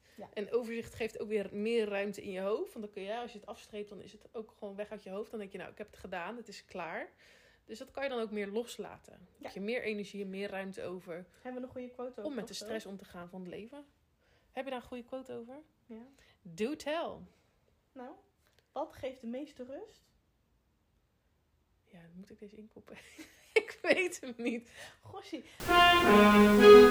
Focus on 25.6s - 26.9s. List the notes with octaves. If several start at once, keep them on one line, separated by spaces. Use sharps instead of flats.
F4
G#3
B3 G#4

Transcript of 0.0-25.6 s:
Ja. En overzicht geeft ook weer meer ruimte in je hoofd. Want dan kun je, als je het afstreept, dan is het ook gewoon weg uit je hoofd. Dan denk je, nou, ik heb het gedaan, het is klaar. Dus dat kan je dan ook meer loslaten. Dan Ja. heb je meer energie en meer ruimte over Hebben we een goede quote over? om met de stress om te gaan van het leven. Heb je daar een goede quote over? Ja. Do tell. Nou, wat geeft de meeste rust? Ja, dan moet ik deze inkoppen. ik weet hem niet. Gossie.